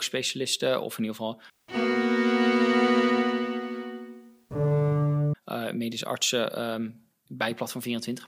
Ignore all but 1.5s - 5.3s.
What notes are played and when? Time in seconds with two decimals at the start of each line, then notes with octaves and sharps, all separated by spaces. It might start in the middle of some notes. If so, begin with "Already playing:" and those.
1.70 A#3 B3 F#4
4.52 D3